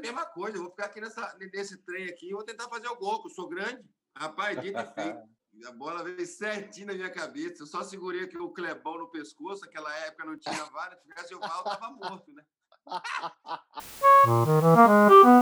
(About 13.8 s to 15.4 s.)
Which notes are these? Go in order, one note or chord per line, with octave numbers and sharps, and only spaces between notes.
C#5
A#2
D#3
E3
A#3
G#3
G4
B3